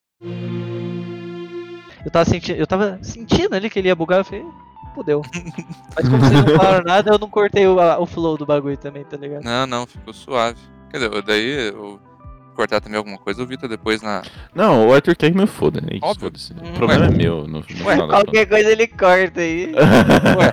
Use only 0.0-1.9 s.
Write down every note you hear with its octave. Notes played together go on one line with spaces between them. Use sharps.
A#2 F3 F4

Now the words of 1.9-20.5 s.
Eu tava sentindo. Eu tava sentindo ali que ele ia bugar, eu falei, fudeu. Mas como vocês não falaram nada, eu não cortei o, a- o flow do bagulho também, tá ligado? Não, não, ficou suave. Quer dizer, daí eu cortar também alguma coisa, o Vitor depois na. Não, o Arthur quer que me foda. É isso, Óbvio. foda-se. Hum, O problema ué. é meu, no, no contas. Qualquer coisa ele corta aí.